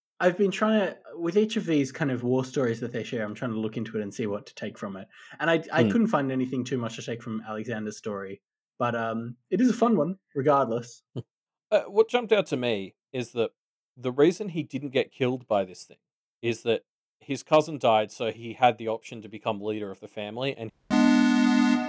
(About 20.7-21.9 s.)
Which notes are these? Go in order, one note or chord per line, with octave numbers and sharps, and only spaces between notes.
G#3 B3 D4